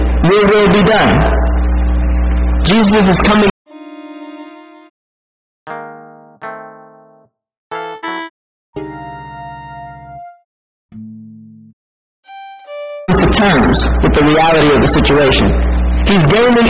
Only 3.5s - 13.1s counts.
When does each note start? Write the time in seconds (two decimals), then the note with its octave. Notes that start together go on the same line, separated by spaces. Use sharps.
3.69 D4 D#4 F4
5.67 D#3 G#3 A#3
6.42 D#3 A3 C4
7.71 E3 E4 A4 F5
8.03 F#3 E4 A4
8.76 C2 D3 D#4 G4 G#4 F5 A#5
10.92 A2 D#3
12.25 G5
12.66 D5